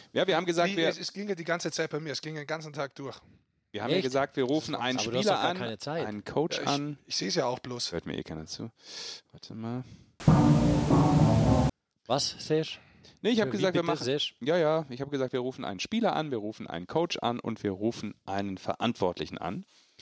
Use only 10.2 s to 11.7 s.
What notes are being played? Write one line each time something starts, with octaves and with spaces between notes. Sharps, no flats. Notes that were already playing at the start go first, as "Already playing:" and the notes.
D3 A#3 B3 D4
A#1
D2
D3 D#3 F#3 C#4
D#2 A2
C#2 B2 G#3 C4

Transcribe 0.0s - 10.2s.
ja, wir haben gesagt, Wie, wir, es, es ging ja die ganze Zeit bei mir, es ging den ganzen Tag durch. Wir haben Echt? ja gesagt, wir rufen einen Aber Spieler an, einen Coach ja, ich, an. Ich sehe es ja auch bloß. Hört mir eh keiner zu. Warte mal.